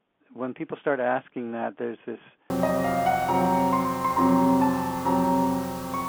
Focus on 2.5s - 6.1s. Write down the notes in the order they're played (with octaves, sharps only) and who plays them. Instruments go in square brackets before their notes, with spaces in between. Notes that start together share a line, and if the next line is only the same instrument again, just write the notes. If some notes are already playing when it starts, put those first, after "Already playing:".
Already playing: [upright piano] F2 C3 F#3 C4
D#5
F5
F#5
F2 C3 F#3 C4 A#5
C6
C6
F2 C3 F#3 C4 A#5
A5
F2 C3 F#3 C4 A#5
C#6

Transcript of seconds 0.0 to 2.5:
when people start asking that, there's this